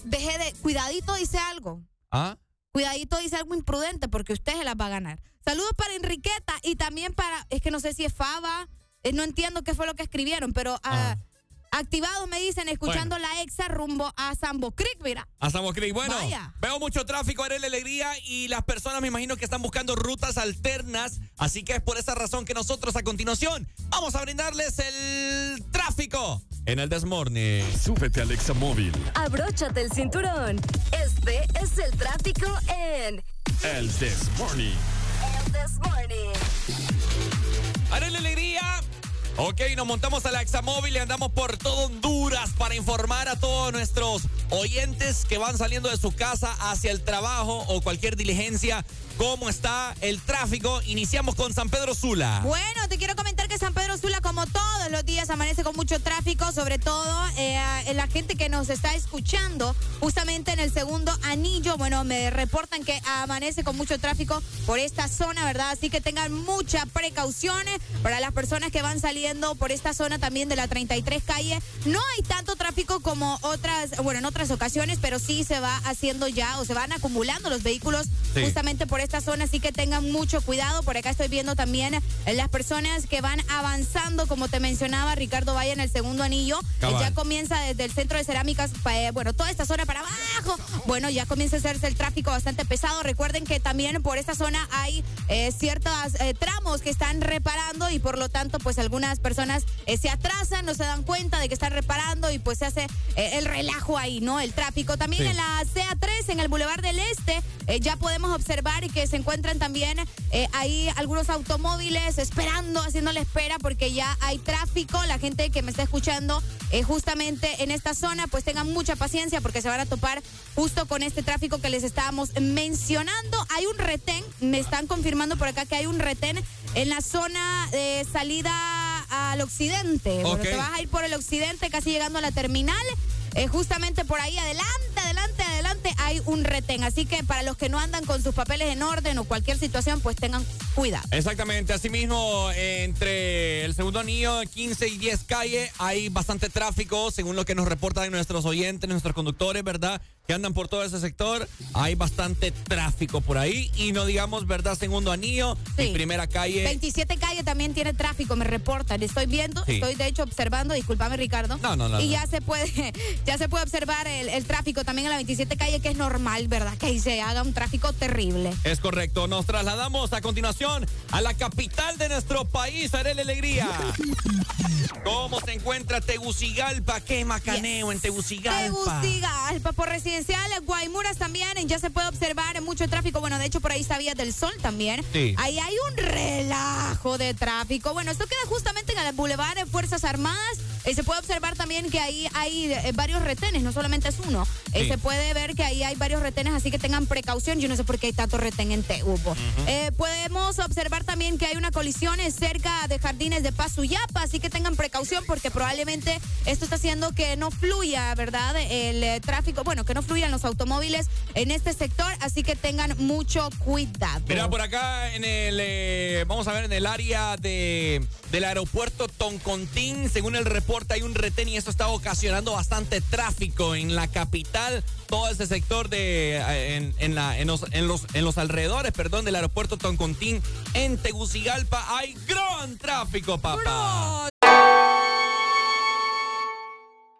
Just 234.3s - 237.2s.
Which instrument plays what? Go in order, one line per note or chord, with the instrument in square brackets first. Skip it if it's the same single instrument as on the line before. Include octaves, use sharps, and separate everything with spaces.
[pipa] B3 G4 [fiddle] A4 C#6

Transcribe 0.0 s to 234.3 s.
Deje de. Cuidadito dice algo. ¿Ah? Cuidadito dice algo imprudente porque usted se las va a ganar. Saludos para Enriqueta y también para. Es que no sé si es Faba. eh, no entiendo qué fue lo que escribieron, pero ah, activados me dicen escuchando la exa rumbo a Sambo Creek, mira. A Samo Creek. Bueno, Vaya. veo mucho tráfico, Areli Alegría, y las personas me imagino que están buscando rutas alternas. Así que es por esa razón que nosotros a continuación vamos a brindarles el tráfico en el Desmorning. Súbete al Examóvil. Abróchate el cinturón. Este es el tráfico en El Desmorning. El This Morning. Areli Alegría. Ok, nos montamos a la Examóvil y andamos por todo Honduras para informar a todos nuestros oyentes que van saliendo de su casa hacia el trabajo o cualquier diligencia. ¿Cómo está el tráfico? Iniciamos con San Pedro Sula. Bueno, te quiero comentar que San Pedro Sula, como todos los días, amanece con mucho tráfico, sobre todo eh, la gente que nos está escuchando justamente en el segundo anillo. Bueno, me reportan que amanece con mucho tráfico por esta zona, ¿verdad? Así que tengan mucha precauciones para las personas que van saliendo saliendo por esta zona también de la 33 calle. No hay tanto tráfico como otras, bueno, en otras ocasiones, pero sí se va haciendo ya o se van acumulando los vehículos Sí. justamente por esta zona, así que tengan mucho cuidado. Por acá estoy viendo también las personas que van avanzando, como te mencionaba Ricardo Valle en el segundo anillo. Cabal. ya comienza desde el centro de cerámicas, eh, bueno, toda esta zona para abajo. Bueno, ya comienza a hacerse el tráfico bastante pesado. Recuerden que también por esta zona hay eh, ciertos eh, tramos que están reparando y por lo tanto, pues algunas personas se atrasan, no se dan cuenta de que están reparando y pues se hace el relajo ahí, ¿no? El tráfico. También Sí. en la CA3, en el Boulevard del Este, ya podemos observar que se encuentran también eh, ahí algunos automóviles esperando, haciendo la espera porque ya hay tráfico. La gente que me está escuchando eh, justamente en esta zona, pues tengan mucha paciencia porque se van a topar justo con este tráfico que les estábamos mencionando. Hay un retén, me están confirmando por acá que hay un retén en la zona de salida al occidente. Bueno, Ok. te vas a ir por el occidente, casi llegando a la terminal. Eh, justamente por ahí, adelante, adelante, adelante, hay un retén. Así que para los que no andan con sus papeles en orden o cualquier situación, pues tengan cuidado. Exactamente, asimismo, entre el segundo anillo, 15 y 10 calle, hay bastante tráfico, según lo que nos reportan nuestros oyentes, nuestros conductores, ¿verdad? Que andan por todo ese sector, hay bastante tráfico por ahí. Y no digamos, ¿verdad? Segundo anillo y primera calle. 27 calle también tiene tráfico, me reportan. Estoy viendo, Sí. estoy de hecho observando, discúlpame Ricardo. No, no, no, Y no. ya se puede, ya se puede observar el, el tráfico también en la 27 calle, que es normal, ¿verdad? Que ahí se haga un tráfico terrible. Es correcto, nos trasladamos a continuación a la capital de nuestro país, Arele Alegría. ¿Cómo se encuentra Tegucigalpa? ¿Qué macaneo en Tegucigalpa? Tegucigalpa, por residencial, Guaymuras también, ya se puede observar mucho tráfico. Bueno, de hecho, por ahí está Vías del Sol también. Sí. Ahí hay un relajo de tráfico. Bueno, esto queda justamente en el Boulevard de Fuerzas Armadas. Eh, se puede observar también que ahí hay eh, varios retenes, no solamente es uno. Eh, Sí. se puede ver que ahí hay varios retenes, así que tengan precaución. Yo no sé por qué hay tanto retén en Tehubo. Eh, podemos observar también que hay una colisión cerca de Jardines de Paz Suyapa, así que tengan precaución porque probablemente esto está haciendo que no fluya, ¿verdad? El tráfico, bueno, que no fluyan los automóviles en este sector, así que tengan mucho cuidado. Mira, por acá en el, eh, vamos a ver, en el área de, del aeropuerto Toncontín, según el reporte hay un retén y esto está ocasionando bastante tráfico en la capital, todo ese sector de, eh, en, en la, en, los, en, los, en los alrededores, perdón, del aeropuerto Toncontín en Tegucigalpa hay gran tráfico, papá.